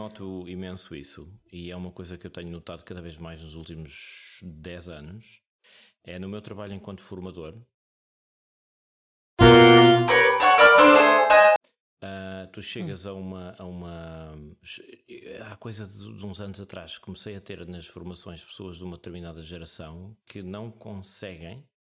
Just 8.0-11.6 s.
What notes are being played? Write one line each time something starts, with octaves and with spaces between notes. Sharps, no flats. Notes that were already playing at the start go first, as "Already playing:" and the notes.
B2 A#3 F4 A#4 F#5
G4 A#4 B4 C#5
A4 C#5 F#5 C#6
A#4 D5 B5 F6
D4 A4 C5
A3 G#4 C5
C5 D#5 G#5 F#6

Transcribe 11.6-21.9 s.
Ah, tu chegas a, uma, a uma. Há coisa de uns anos atrás comecei a ter nas formações pessoas de uma determinada geração que não conseguem